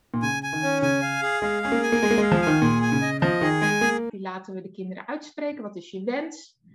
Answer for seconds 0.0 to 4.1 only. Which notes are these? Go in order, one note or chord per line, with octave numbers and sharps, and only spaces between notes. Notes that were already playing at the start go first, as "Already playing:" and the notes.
A#2
C#3 G#5
G#5
D#3
C#4
C#3 G#5
F5
G#4
G#3 F5
C#4 G#4
A#3
G#5
A#3
G#3 G#4
A#3
G#3 F5
F3
D#3 G#5
A#2 G#4
G#5
C#3
D#5
F3 D#5
D#3 G#4
G#3 G#5
A#3 G#4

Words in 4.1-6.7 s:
Die laten we de kinderen uitspreken. Wat is je wens?